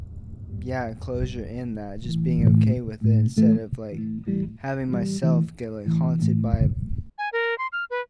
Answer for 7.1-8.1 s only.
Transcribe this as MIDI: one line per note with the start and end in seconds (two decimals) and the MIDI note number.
7.18 7.29 80
7.33 7.57 70
7.58 7.67 84
7.72 7.85 89
7.90 8.01 71